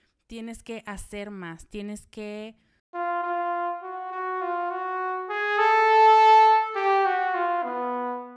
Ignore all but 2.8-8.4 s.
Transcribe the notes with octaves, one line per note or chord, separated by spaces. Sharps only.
F4
F4
F#4
F#4
F4
F#4
G#4
A4
G4
F#4
F4
B3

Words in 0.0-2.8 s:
tienes que hacer más, tienes que